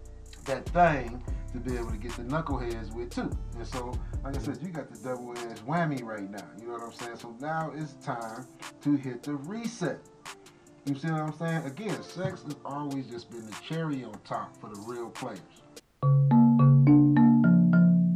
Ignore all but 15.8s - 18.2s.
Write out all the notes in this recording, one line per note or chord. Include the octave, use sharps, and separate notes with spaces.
C#3
A#3
C#3
D4
A#3
F3
F3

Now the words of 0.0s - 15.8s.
that thing to be able to get the knuckleheads with too. And so, like I said, you got the double edged whammy right now. You know what I'm saying? So now it's time to hit the reset. You see what I'm saying? Again, sex has always just been the cherry on top for the real players.